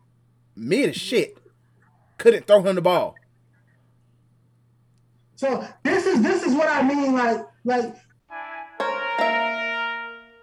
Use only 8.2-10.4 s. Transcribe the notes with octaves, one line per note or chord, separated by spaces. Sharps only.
D4 E4 G#5
A#4 C5 C#5
A#3 E5